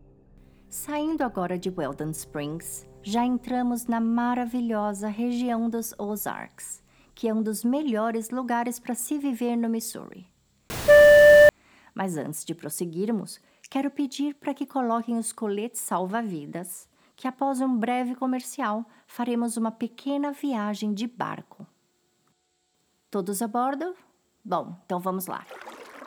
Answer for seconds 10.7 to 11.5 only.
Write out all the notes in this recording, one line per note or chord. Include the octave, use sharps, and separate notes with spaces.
D5